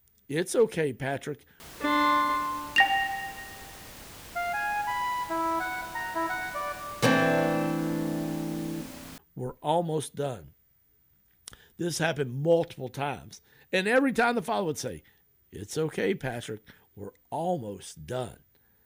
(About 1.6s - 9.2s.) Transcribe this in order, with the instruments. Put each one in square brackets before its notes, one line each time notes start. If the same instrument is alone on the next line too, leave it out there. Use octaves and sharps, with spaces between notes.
[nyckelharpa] D4 C6
[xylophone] G5 A#6 F7
[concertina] F5
G#5
B5
E4
F#5
A#5
E4
F#5
D5
[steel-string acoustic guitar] E3 A3 C4 D4